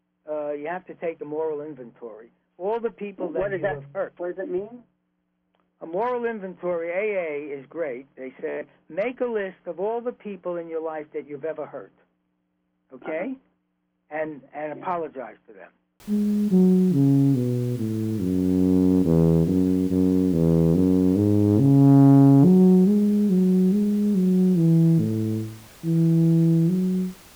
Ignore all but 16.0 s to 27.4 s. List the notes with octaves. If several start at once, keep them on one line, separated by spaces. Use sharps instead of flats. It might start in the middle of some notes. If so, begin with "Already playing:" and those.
G#3
F#3
C#3
B2
A2
F#2
E2
F#2
F#2
E2
F#2
G#2
C#3
F#3
G#3
F#3
G#3
F#3
E3
A2
E3
F#3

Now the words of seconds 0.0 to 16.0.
uh, you have to take a moral inventory. All the people that what does you that have hurt. what does it mean? A moral inventory, AA, is great. They said, make a list of all the people in your life that you've ever hurt. Okay? And and Yeah. apologize to them.